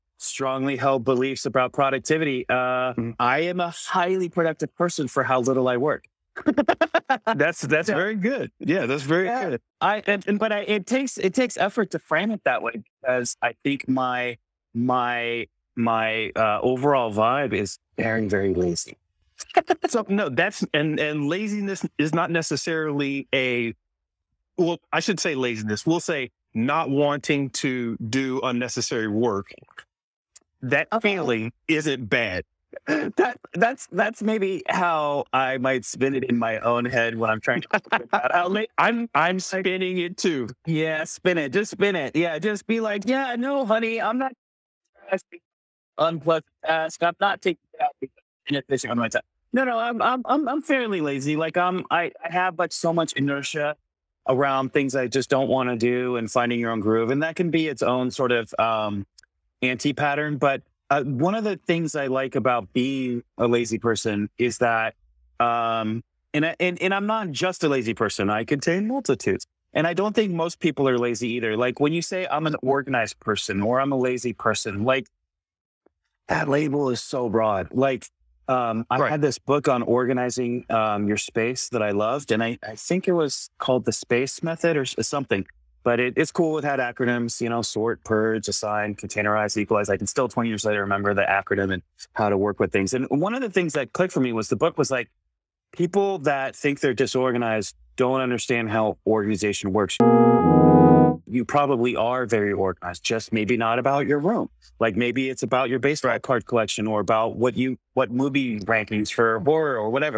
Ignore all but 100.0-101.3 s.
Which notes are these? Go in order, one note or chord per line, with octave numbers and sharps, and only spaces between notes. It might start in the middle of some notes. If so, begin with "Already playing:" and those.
Already playing: B2 A#3 G#4
F2 D#3 G#3 B3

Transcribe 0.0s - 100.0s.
strongly held beliefs about productivity. Uh, mm-hmm. I am a highly productive person for how little I work that's that's yeah. very good. Yeah, that's very yeah. good. I and, and, but I, it takes it takes effort to frame it that way because I think my my my uh, overall vibe is very very lazy. so no, that's and and laziness is not necessarily a well, I should say laziness. We'll say not wanting to do unnecessary work. That okay. feeling isn't bad that that's that's maybe how I might spin it in my own head when I'm trying to. I'll I'm I'm spinning it too. Yeah, spin it. Just spin it. Yeah, just be like, yeah, no, honey, I'm not unpleasant task. I'm not taking that inefficient on my time. No, no, I'm I'm I'm I'm fairly lazy. Like I'm I, I have but so much inertia around things I just don't want to do and finding your own groove, and that can be its own sort of um anti pattern, but uh, one of the things I like about being a lazy person is that, um, and, and, and I'm not just a lazy person. I contain multitudes. And I don't think most people are lazy either. Like when you say I'm an organized person or I'm a lazy person, like that label is so broad. Like, um, I right. had this book on organizing um, your space that I loved, and I, I think it was called the Space Method or something but it, it's cool. It had acronyms, you know, sort, purge, assign, containerize, equalize. I can still 20 years later remember the acronym and how to work with things. And one of the things that clicked for me was the book was like, people that think they're disorganized don't understand how organization works.